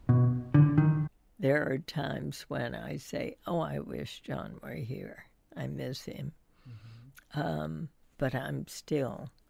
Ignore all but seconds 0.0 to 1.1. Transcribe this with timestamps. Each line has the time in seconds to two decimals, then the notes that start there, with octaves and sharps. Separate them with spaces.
0.09 B2
0.54 D3
0.78 D#3